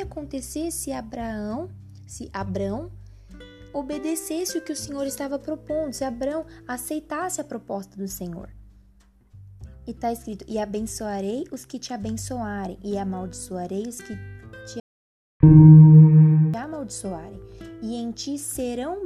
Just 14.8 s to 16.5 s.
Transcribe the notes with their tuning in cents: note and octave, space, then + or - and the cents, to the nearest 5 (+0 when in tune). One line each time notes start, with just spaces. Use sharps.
D#3 +0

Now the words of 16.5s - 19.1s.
amaldiçoarem, e em ti serão